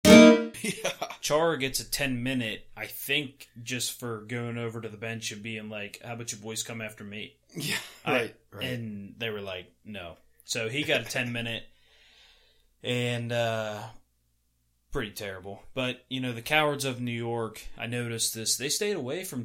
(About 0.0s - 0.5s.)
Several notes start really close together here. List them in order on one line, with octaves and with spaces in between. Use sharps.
D#4 A4 A#3 E4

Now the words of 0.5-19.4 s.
yeah, Chara gets a 10 minute, I think, just for going over to the bench and being like, how about you boys come after me? yeah. I- Right, right. And they were like, no. So he got a 10 minute and, uh, pretty terrible. But, you know, the cowards of New York, I noticed this, they stayed away from